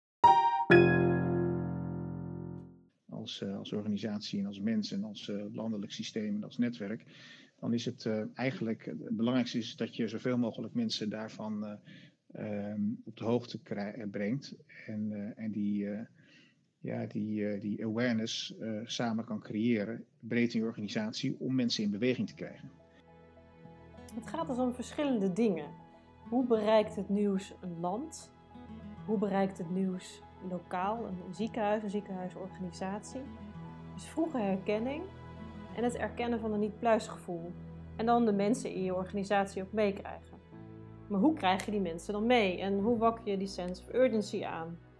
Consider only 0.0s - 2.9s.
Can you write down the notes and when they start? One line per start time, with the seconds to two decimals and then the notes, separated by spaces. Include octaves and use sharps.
0.24 G5 A#5
0.70 F1 F4 G#6 D#7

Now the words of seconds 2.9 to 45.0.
als, uh, als organisatie en als mens en als landelijk systeem en als netwerk, dan is het eigenlijk het belangrijkste is dat je zoveel mogelijk mensen daarvan um, op de hoogte brengt en, en die ja, die, eh, die awareness uh, samen kan creëren, breed in je organisatie, om mensen in beweging te krijgen. Het gaat dus om verschillende dingen. Hoe bereikt het nieuws een land? Hoe bereikt het nieuws lokaal, een ziekenhuis, een ziekenhuisorganisatie? Dus vroege herkenning en het erkennen van een niet-pluisgevoel. En dan de mensen in je organisatie ook meekrijgen. Maar hoe krijg je die mensen dan mee? En hoe wak je die sense of urgency aan?